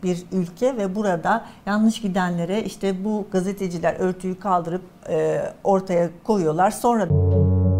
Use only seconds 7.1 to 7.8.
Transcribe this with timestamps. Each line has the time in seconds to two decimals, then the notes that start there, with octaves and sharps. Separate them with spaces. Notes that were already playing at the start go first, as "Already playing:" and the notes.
Already playing: F#2 D3
7.33 F#3